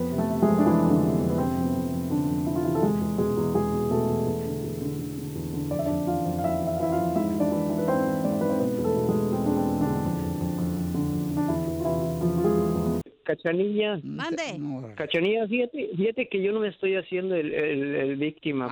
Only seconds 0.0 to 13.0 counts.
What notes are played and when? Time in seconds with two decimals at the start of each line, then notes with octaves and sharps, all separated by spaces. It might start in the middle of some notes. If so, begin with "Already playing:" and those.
Already playing: F2 B3 B4
0.12 C3
0.18 A3 A4
0.30 C3
0.42 G#3 G#4
0.48 F2
0.58 D4
0.66 F2 E3 E4
0.84 F2
0.90 D3 D4
1.02 C3
1.14 B3
1.20 F2
1.30 B3
1.38 C3 C4
1.57 F2
1.63 B3
1.75 F2
1.92 F2
2.10 F2 D3 D4
2.29 F2
2.46 C3 E4
2.55 F4
2.64 C3 E3 E4
2.75 A4
2.83 E2 G#3 G#4
3.01 E2
3.18 B2 G#3 G#4
3.37 E2
3.54 E2 G#3 G#4
3.73 B2
3.91 B2 A3 A4
4.09 E2
4.27 E2
4.45 D3
4.63 E2
4.82 D3
4.99 D3
5.17 D3
5.35 E2
5.54 D3
5.71 F2 D5
5.79 E5
5.86 F2 D4 D5
6.07 E3 F4 F5
6.25 F2
6.38 F5
6.43 F2 E4 E5
6.62 E3
6.67 E5
6.75 F5
6.80 E3 E4 E5
6.92 F4 F5
6.98 F2
7.16 G#2 E4 E5
7.34 E3
7.40 D4 D5
7.51 E3
7.69 E3
7.78 B4
7.88 G#2 C4 C5
8.07 E3
8.24 G#2 D5
8.32 C5
8.41 G#2 B4
8.50 C4 C5
8.60 B2 B3 B4
8.78 E2
8.84 A3 A4
8.96 B2
9.08 G#3 G#4
9.14 E2
9.32 E2 C4
9.46 E2 D4
9.56 C4
9.68 E2
9.80 D3 D4
9.87 E2
10.05 F2
10.23 F2
10.41 F2
10.58 F2
10.76 F2
10.94 D3
11.13 F2
11.31 D3
11.37 D4
11.48 E2 E3 E4
11.67 E2
11.80 F4
11.85 C3 E3 E4
12.03 E3
12.21 E2 F3 F4
12.37 C3 F4
12.44 G#3 G#4
12.57 E2
12.69 F3 F4
12.74 E2
12.86 B3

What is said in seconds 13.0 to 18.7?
Cachanilla. Mande. Cachanilla, fíjate, fíjate que yo no me estoy haciendo el, el- el víctima.